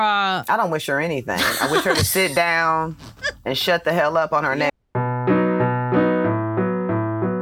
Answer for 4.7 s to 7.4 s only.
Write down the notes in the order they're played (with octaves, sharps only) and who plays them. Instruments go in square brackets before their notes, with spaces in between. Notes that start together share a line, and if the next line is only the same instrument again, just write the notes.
[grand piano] B2
F#3 B3 D#4
B2
F#3 B3 D#4
A2
F#3 B3
A2
F#3 B3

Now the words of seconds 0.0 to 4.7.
Uh... I don't wish her anything. I wish her to sit down and shut the hell up on her yeah.